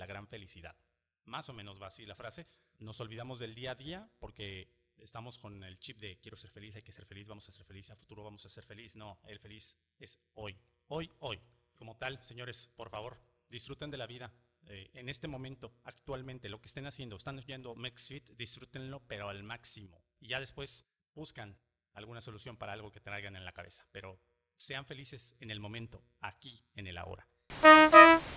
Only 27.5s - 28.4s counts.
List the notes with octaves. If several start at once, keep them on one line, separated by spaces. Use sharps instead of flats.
D#4 D#5
E4 D#5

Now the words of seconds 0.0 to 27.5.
la gran felicidad. Más o menos va así la frase. Nos olvidamos del día a día porque estamos con el chip de quiero ser feliz, hay que ser feliz, vamos a ser feliz, a futuro vamos a ser feliz. No, el feliz es hoy, hoy, hoy. Como tal, señores, por favor, disfruten de la vida. Eh, en este momento, actualmente, lo que estén haciendo, están yendo MexFit, disfrútenlo, pero al máximo. Y ya después buscan alguna solución para algo que traigan en la cabeza. Pero sean felices en el momento, aquí, en el ahora.